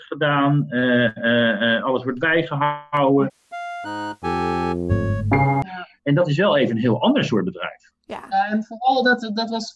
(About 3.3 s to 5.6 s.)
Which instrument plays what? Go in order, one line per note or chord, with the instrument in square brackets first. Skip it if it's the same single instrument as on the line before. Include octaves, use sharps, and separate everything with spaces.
[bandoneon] F5
G#2 D#4 F#6
[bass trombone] F2 [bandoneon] G4 A4 G#5
[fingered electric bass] G1 G#2 A3 [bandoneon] C#5
[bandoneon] G2 [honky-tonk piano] C#3 C7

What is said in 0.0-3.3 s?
gedaan, uh, uh, alles wordt bijgehouden.